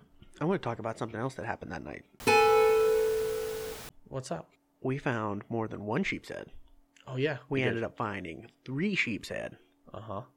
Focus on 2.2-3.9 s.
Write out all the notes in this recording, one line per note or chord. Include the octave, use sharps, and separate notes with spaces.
A4 B4 G#5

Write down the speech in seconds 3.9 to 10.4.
What's up? We found more than one sheep's head. Oh yeah, We ended up finding three sheep's head. Uh huh.